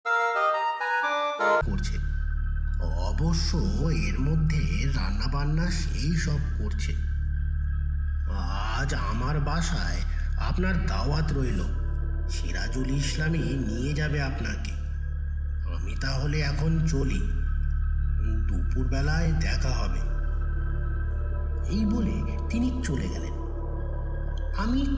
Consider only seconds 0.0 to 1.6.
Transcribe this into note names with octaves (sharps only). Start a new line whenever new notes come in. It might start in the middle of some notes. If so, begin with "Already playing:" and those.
A#4 F5 E6
G4 D#5
A#5
B4 G#5 A#5
D4 D6
G#3 F4 A4 A#4